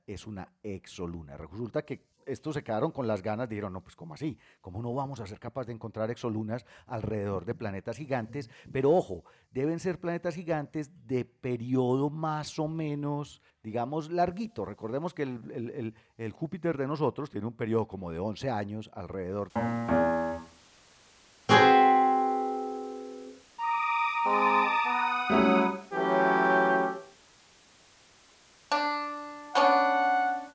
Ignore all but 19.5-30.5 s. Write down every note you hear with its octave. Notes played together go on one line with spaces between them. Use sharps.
A#2
E2
C4 F#4 G#4 B4 C5
A#5 D6 D#6
G#3 C4 A5 D6 D#6
B3 F#5 D#6
F#3 G3 A3 C#4 E4
E3 F#3 A3 C#4 G4
D4
B3 C#4 D4 F#5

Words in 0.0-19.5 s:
es una exoluna. Resulta que estos se quedaron con las ganas, dijeron, no, pues ¿cómo así? ¿Cómo no vamos a ser capaces de encontrar exolunas alrededor de planetas gigantes? Pero ojo, deben ser planetas gigantes de periodo más o menos, digamos, larguito. Recordemos que el, Júpiter de nosotros tiene un periodo como de 11 años alrededor